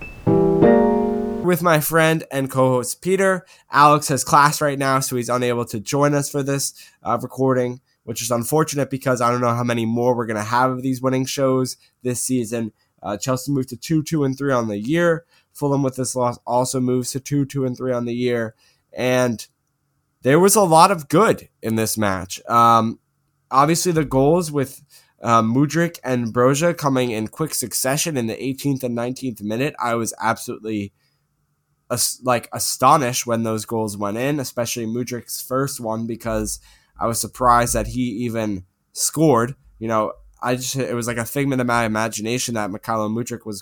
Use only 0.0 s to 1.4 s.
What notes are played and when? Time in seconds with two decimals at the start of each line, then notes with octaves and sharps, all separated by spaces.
0.01 E7
0.27 E3 G3
0.62 G#3 A#3 F#4 A#4 D5 A#6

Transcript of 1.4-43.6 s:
with my friend and co-host Peter. Alex has class right now, so he's unable to join us for this uh, recording, which is unfortunate because I don't know how many more we're gonna have of these winning shows this season. Uh, Chelsea moved to two, two, and three on the year. Fulham with this loss also moves to two, two, and three on the year, and there was a lot of good in this match. Um, obviously, the goals with um, Mudryk and Broja coming in quick succession in the 18th and 19th minute. I was absolutely like astonished when those goals went in, especially Mudryk's first one because I was surprised that he even scored. You know, I just it was like a figment of my imagination that Mykhailo Mudryk was